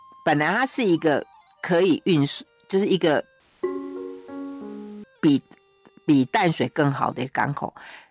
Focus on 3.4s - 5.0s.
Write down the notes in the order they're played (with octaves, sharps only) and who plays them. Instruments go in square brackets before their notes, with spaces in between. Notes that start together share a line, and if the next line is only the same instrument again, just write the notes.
[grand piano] C#4 [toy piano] F#4
[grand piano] A#4
C#4
G#3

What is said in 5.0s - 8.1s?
比比淡水更好的港口，